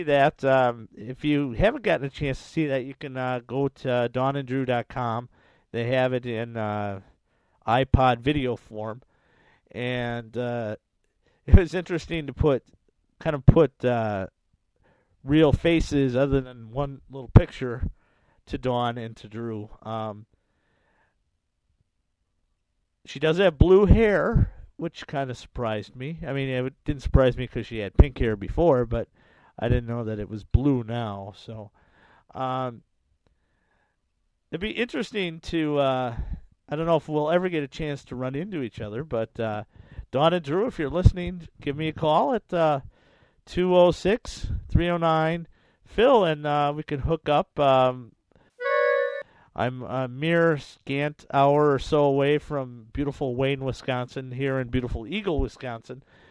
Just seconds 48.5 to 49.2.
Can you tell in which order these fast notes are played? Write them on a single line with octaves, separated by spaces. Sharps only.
B4 C#5 D5